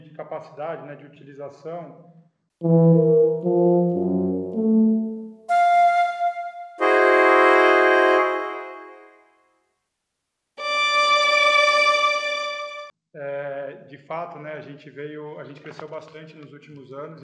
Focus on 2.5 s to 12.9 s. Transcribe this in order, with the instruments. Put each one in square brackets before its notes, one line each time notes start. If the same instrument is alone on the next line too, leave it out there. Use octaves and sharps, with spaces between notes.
[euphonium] E3
A#4
F3
F#2
A3
[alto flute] F5
[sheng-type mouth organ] E4 F#4 G#4 C5 D#5
[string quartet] D5 D6